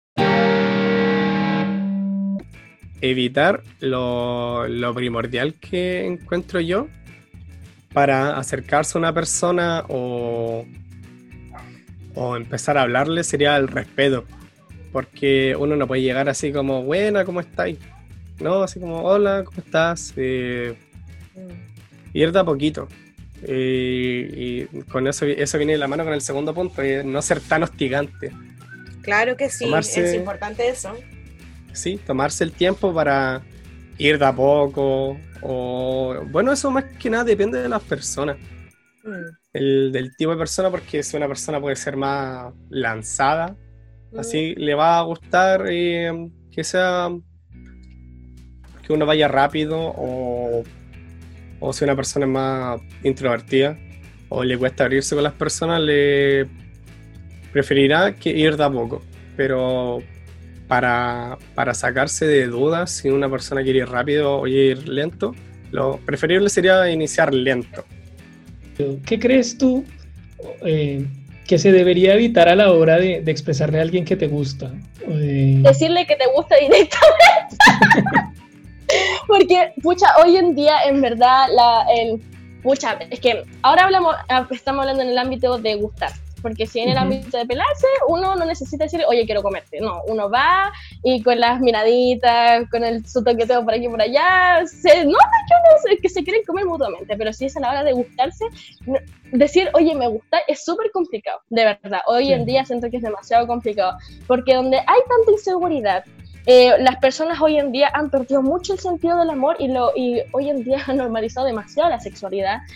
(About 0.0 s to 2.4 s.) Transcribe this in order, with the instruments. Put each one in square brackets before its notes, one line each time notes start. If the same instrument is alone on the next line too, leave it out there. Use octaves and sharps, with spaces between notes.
[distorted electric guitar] D#3 C#4 [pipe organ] G3 [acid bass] A#3 [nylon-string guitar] G4 A#4 G5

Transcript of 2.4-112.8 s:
Evitar lo, primordial que encuentro yo para acercarse a una persona o, o empezar a hablarle sería el respeto. Porque uno no puede llegar así como, buena, ¿cómo estáis? No, así como, hola, ¿cómo estás? Eh, mm. ir de a poquito. Y, con eso, eso viene de la mano con el segundo punto, no ser tan hostigante. Claro que sí, es importante eso. Sí, tomarse el tiempo para, ir de a poco, o bueno, eso más que nada depende de las personas. Mm. El, del tipo de persona, porque si una persona puede ser más lanzada, así le va a gustar eh, que sea que uno vaya rápido o, o si una persona es más introvertida o le cuesta abrirse con las personas, le preferirá que ir de a poco. Pero para, para sacarse de dudas si una persona quiere ir rápido o ir lento, lo preferible sería iniciar lento. ¿Qué crees tú eh, que se debería evitar a la hora de, de expresarle a alguien que te gusta? Decirle que te gusta directamente. Porque, pucha, hoy en día, en verdad, la, el, pucha, es que ahora hablamos, ah, estamos hablando en el ámbito de gustar. Porque si en el ámbito de pelarse, uno no necesita decir, oye, quiero comerte. No, uno va y con las miraditas, con el, su toqueteo por aquí y por allá, se nota que uno que se quieren comer mutuamente. Pero si es a la hora de gustarse, decir, oye, me gusta, es súper complicado, de verdad. Hoy Sí. en día siento que es demasiado complicado. Porque donde hay tanta inseguridad, eh, las personas hoy en día han perdido mucho el sentido del amor y, lo, y hoy en día han normalizado demasiado la sexualidad